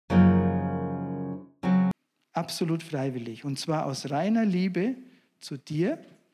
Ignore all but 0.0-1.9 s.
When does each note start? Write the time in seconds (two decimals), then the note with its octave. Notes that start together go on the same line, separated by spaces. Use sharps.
0.10 F#2 C#3 F3 A#3 D#4
1.63 C#3 F#3 C4 F#4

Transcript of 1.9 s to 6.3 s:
Absolut freiwillig. Und zwar aus reiner Liebe zu dir